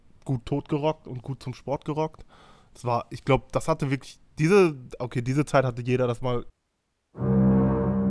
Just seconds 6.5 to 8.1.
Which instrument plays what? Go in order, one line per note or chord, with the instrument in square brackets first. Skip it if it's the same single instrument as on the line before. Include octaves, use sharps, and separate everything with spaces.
[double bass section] C2 F#2